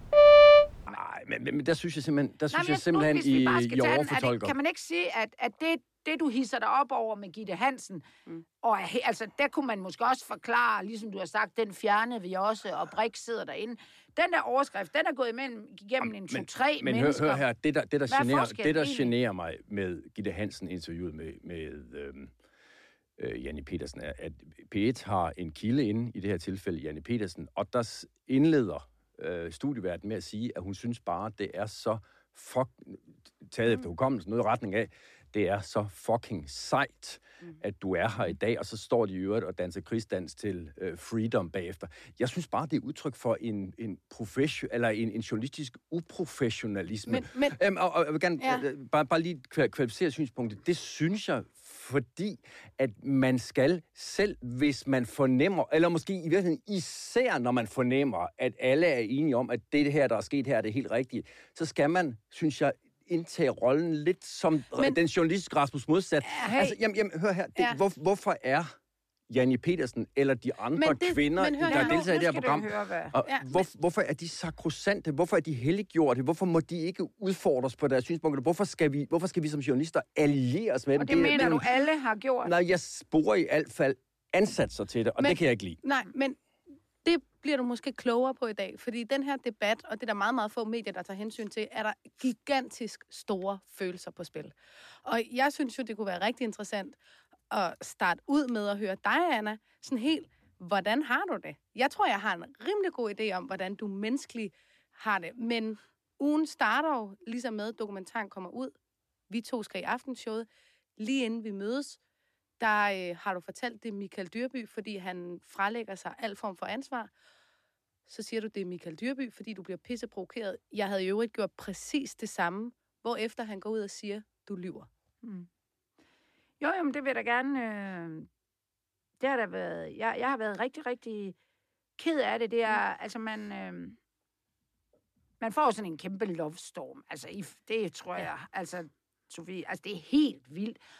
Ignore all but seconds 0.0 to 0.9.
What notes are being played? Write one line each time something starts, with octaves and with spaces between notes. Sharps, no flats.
D5